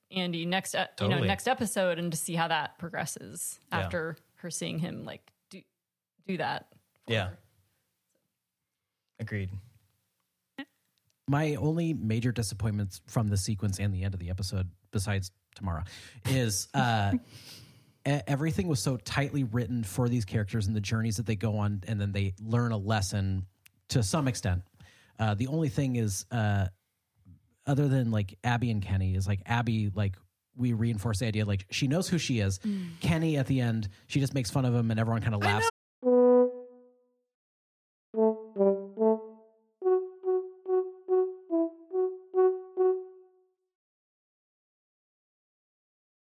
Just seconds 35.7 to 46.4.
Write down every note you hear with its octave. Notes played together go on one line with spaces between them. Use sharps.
B3
A3
G3
A3
F#4
F#4
F#4
F#4
E4
F#4
F#4
F#4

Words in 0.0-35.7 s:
Andie next, uh, you know, next episode, and to see how that progresses Yeah. after her seeing him like do do that. Yeah. Agreed. My only major disappointments from the sequence and the end of the episode, besides tomorrow, is uh, e- everything was so tightly written for these characters and the journeys that they go on, and then they learn a lesson to some extent. Uh, the only thing is, uh, other than like Abby and Kenny, is like Abby, like we reinforce the idea like she knows who she is. Kenny at the end, she just makes fun of him, and everyone kind of laughs,